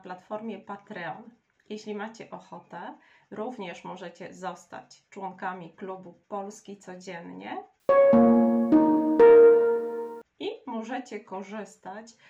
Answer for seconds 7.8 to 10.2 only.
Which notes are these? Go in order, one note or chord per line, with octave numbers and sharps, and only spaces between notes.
C#5
A#3
D#4
A#4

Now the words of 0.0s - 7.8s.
platformie Patreon. Jeśli macie ochotę, również możecie zostać członkami klubu Polski Codziennie